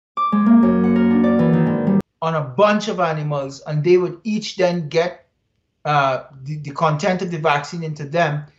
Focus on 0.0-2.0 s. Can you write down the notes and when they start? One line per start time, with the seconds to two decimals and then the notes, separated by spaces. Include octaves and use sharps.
0.17 D6
0.32 G#3
0.46 A#3
0.63 F#2
0.84 F#5
0.96 A#4
1.11 D4
1.24 D5
1.39 E3
1.53 D#3
1.67 G#2
1.87 G3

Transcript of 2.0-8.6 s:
on a bunch of animals and they would each then get uh, the, the content of the vaccine into them